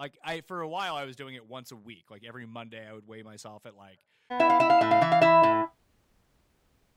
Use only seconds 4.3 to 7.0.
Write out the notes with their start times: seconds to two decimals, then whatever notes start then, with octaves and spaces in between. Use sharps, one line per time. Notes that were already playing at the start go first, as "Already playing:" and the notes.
Already playing: B3
4.40 E4 E5
4.50 F5
4.60 E4 E5
4.70 F5
4.81 A2 E5
4.91 F5
5.01 E3 E5
5.12 F5
5.22 E4 E5
5.43 A2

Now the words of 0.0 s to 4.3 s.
Like I for a while I was doing it once a week. Like every Monday I would weigh myself at like